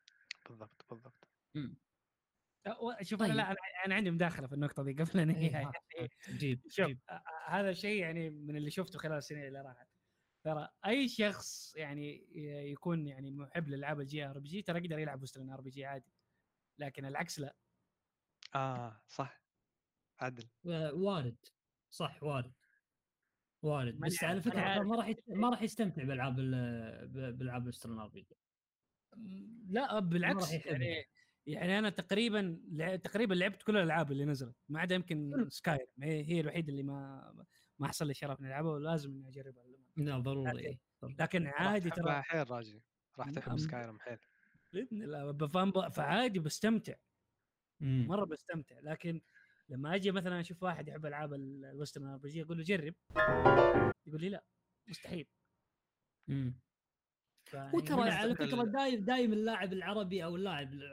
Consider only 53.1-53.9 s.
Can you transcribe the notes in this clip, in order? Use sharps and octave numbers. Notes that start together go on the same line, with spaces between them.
D#5 C6 D#6 F6 G#6 A6
F1 E2
C#2 A#2 G4 C#5 B5 F6
F4 B4 C#5 D5 E5 A5
D2 G2 A#2 G3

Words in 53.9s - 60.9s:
يقول لي لا مستحيل. مم. فيعني وترى على فكرة دايم دايم اللاعب العربي أو اللاعب